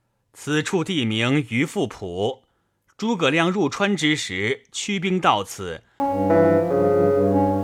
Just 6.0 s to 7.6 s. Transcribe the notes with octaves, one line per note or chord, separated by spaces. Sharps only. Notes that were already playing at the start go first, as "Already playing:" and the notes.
Already playing: C#4
G2
E3 F3
F3
G2 C#3
G2
G2
C#4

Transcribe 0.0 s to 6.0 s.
：“此处地名于富浦。诸葛亮入川之时，驱兵到此，